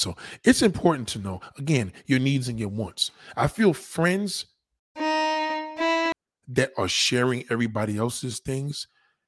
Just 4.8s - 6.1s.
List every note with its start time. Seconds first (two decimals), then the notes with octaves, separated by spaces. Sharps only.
4.97 D#4
5.78 E4